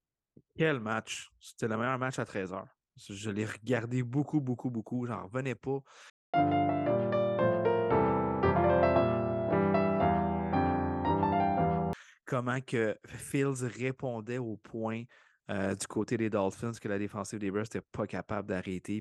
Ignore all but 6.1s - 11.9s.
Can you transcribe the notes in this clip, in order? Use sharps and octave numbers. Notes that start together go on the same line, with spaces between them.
G2 D3 F3 F5
F5
E5
A#2 G3 D5
D5
A2 F3 C5
A#4
E2 C3 E3 G3 A4
F2 C3 E3 G3 G4
F4
D5
C5
E5
A#2 G3 E5
G2 E3 G3
E5
E2 E3 G3 F5
F2 D3 G3 G5
G2 E3 G3 A#5
A5
F5
G5
E2 E3 G3 F5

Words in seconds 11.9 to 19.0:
comment que Fields répondait aux points euh, du côté des Dolphins que la défensive des Bears n'était pas capable d'arrêter.